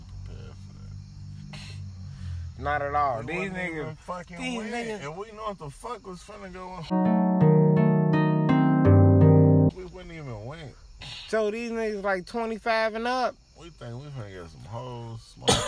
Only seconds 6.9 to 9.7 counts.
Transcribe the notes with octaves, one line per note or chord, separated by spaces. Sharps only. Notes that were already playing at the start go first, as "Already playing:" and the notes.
Already playing: F#3 D#4
A3
D#3
A3
D#4
C4
G2
D#3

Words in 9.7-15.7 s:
We wouldn't even win. so these niggas like 25 and up. We think we finna get some hoes, smoke